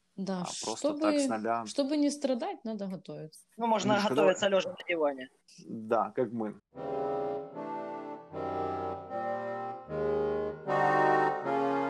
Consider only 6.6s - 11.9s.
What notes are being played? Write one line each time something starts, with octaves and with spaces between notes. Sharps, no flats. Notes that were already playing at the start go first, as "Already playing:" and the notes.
D#2 C#3 E3 G3 C4
C3 E3 A3 D4
F#2 D#3 G3 C4
A#2 G3 C4
D#2 D#3 G#3
D3 G3 C4 D#4 F#4
C#3 F3 A#3 C#4 F4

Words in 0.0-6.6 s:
да. А просто чтобы, так с нуля. чтобы не страдать, надо готовиться. Ну, можно Мишка, готовиться лежа на диване. Да, как мы.